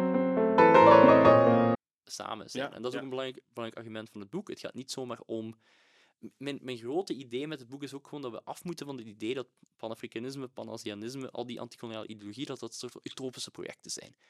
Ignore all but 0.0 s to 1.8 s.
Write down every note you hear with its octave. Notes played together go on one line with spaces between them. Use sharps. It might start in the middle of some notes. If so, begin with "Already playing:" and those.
Already playing: F#3 C4
C4
A3
E3 A4 B4
A#4 C5
A2
D5
B4 C#5
C4
C#5 D#5
A#2 C#5 D#5
A#3